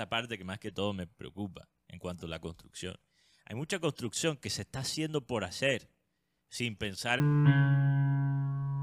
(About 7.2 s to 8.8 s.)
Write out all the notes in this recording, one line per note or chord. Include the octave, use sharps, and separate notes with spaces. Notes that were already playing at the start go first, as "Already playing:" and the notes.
Already playing: D3
C#3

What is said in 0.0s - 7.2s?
la parte que más que todo me preocupa en cuanto a la construcción. Hay mucha construcción que se está haciendo por hacer, sin pensar